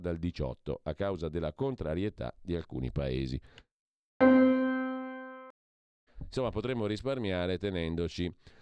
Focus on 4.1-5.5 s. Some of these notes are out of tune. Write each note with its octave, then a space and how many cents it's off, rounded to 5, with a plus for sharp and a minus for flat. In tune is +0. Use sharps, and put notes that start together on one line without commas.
C4 -15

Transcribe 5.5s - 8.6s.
Insomma, potremmo risparmiare tenendoci